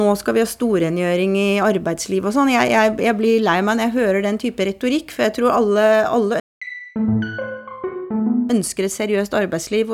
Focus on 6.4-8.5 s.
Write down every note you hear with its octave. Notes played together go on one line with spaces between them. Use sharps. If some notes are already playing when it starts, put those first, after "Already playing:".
B6
A3
A2
F#6
C5
C6
F#4
A3
B3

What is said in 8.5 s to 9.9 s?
ønsker et seriøst arbeidsliv,